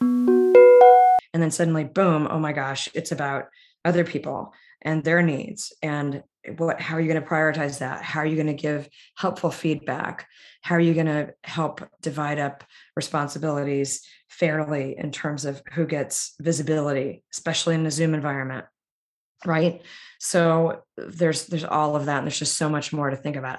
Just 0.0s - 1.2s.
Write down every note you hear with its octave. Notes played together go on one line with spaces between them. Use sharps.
B3
F#4
B4
F#5